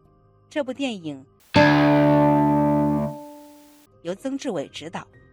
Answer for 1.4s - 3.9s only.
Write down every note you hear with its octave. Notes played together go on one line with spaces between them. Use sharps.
D2 D4